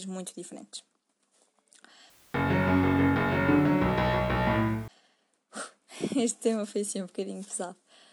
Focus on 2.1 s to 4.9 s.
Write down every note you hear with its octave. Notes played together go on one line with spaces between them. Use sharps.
F#1
F#3
F#2
F#1
F#1
F#1
F#3
D3
F#3
B1
B1
B1
B1
A2